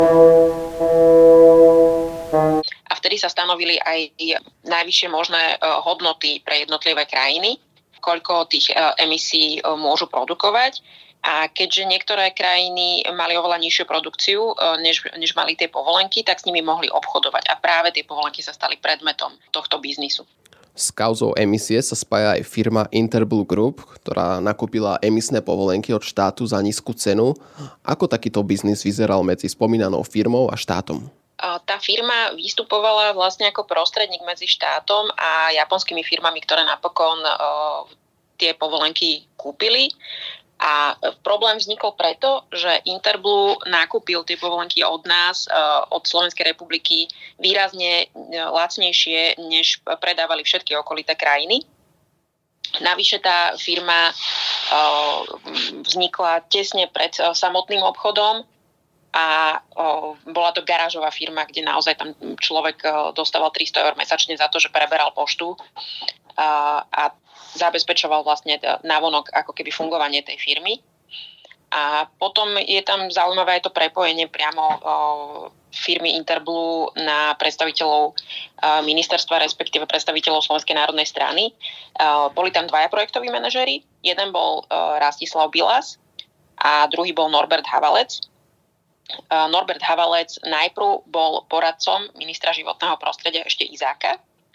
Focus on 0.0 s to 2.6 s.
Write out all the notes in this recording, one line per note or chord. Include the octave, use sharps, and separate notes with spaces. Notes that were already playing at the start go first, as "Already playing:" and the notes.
Already playing: E3
E3
D#3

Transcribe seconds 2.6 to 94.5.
a vtedy sa stanovili aj najvyššie možné e, hodnoty pre jednotlivé krajiny, koľko tých e, emisí e, môžu produkovať. A keďže niektoré krajiny mali oveľa nižšiu produkciu, než, než mali tie povolenky, tak s nimi mohli obchodovať. A práve tie povolenky sa stali predmetom tohto biznisu. S kauzou emisie sa spája aj firma Interblue Group, ktorá nakúpila emisné povolenky od štátu za nízku cenu. Ako takýto biznis vyzeral medzi spomínanou firmou a štátom? Tá firma vystupovala vlastne ako prostredník medzi štátom a japonskými firmami, ktoré napokon tie povolenky kúpili. A problém vznikol preto, že Interblue nakúpil tie povolenky od nás, e, od Slovenskej republiky, výrazne e, lacnejšie, než predávali všetky okolité krajiny. Navyše tá firma e, vznikla tesne pred samotným obchodom a bola to garážová firma, kde naozaj tam človek dostával 300 eur mesačne za to, že preberal poštu a zabezpečoval vlastne návonok ako keby fungovanie tej firmy. A potom je tam zaujímavé aj to prepojenie priamo firmy Interblue na predstaviteľov ministerstva, respektíve predstaviteľov Slovenskej národnej strany. Boli tam dvaja projektoví manažery. Jeden bol Rastislav Bilas a druhý bol Norbert Havalec. Norbert Havalec najprv bol poradcom ministra životného prostredia ešte Izáka,